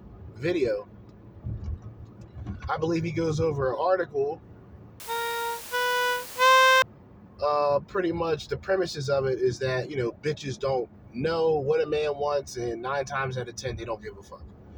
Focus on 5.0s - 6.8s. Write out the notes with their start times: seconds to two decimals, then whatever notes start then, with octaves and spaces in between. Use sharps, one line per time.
5.09 A#4
5.73 B4
6.38 C5